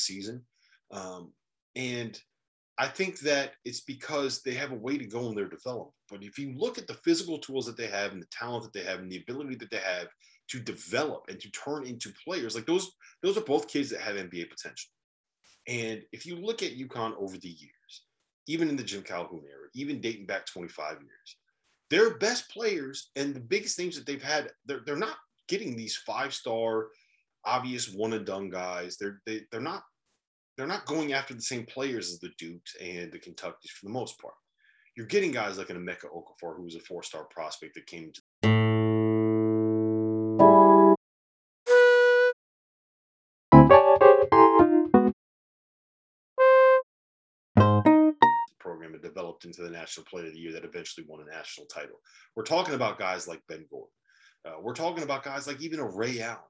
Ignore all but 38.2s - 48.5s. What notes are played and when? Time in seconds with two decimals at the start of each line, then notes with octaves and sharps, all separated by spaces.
38.43 A2
40.39 G3 E4 G#4
41.68 B4
43.52 D2 C4 E4 G#5 B5
43.70 G4 C#5 D5 G#5 A5
44.01 G4 G#4 C5 C#5
44.32 E4 G4 A4 G#5 A#5 C6
44.59 D#4 F4
44.94 G#3 B3 F#4
46.39 C5
47.57 G#2 C5
47.86 D#4
48.22 A#5